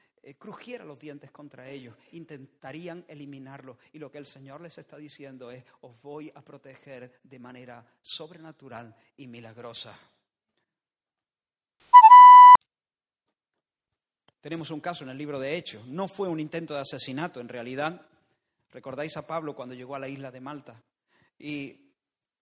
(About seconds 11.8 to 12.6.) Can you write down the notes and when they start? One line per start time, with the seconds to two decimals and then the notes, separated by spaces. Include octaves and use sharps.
11.93 B5
12.02 A5
12.10 B5